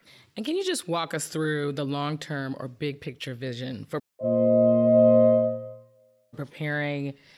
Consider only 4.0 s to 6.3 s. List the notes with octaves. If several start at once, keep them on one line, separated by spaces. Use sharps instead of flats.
A#2 C5 D#5